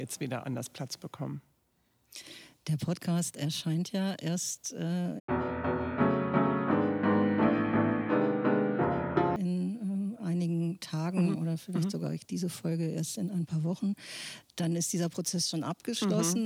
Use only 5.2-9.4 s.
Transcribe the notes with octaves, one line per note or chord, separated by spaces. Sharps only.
F1 E2 B2
F1 E2 B2
C#3 F#3 A3 C#4
C#3 F#3 A3 C#4
G#2 D#3 G#3 B3 D4
G#2 D#3 G#3 B3 D4
A#1 A2 E3 A3 D4
A#1 A2 E3 A3 D4
C3 D#3 G#3 B3 D4
C3 D#3 G#3 B3 D4
F1 D#2 C#3 F3
C#3 F3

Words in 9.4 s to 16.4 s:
in äh, einigen Tagen mhm. oder vielleicht mhm. sogar diese Folge erst in ein paar Wochen. Dann ist dieser Prozess schon abgeschlossen